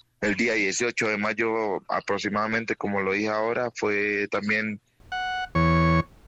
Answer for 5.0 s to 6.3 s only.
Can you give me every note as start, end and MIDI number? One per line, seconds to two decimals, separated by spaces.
5.12 5.44 78
5.55 6.00 40
5.55 6.00 73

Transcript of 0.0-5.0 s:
El día 18 de mayo aproximadamente, como lo dije ahora, fue también